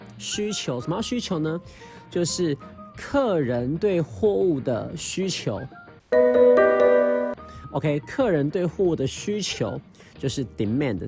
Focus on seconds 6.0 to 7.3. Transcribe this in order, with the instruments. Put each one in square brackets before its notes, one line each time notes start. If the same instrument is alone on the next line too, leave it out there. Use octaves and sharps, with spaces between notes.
[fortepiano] B3 [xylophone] D#5
[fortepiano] B3 [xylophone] D5
[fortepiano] G4 [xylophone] D#5
[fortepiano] B3 [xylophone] D5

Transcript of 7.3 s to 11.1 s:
OK，客人对货物的需求 就是 demand。